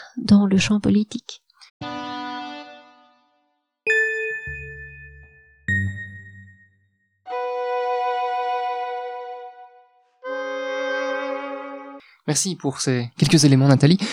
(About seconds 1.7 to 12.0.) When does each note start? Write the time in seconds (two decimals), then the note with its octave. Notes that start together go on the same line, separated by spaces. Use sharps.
1.82 B3 D4
3.87 A4 A6 D#7
4.47 C#2
5.68 G2 A#6
7.26 B4 F#5
10.25 C#4 G#4 C5 D#6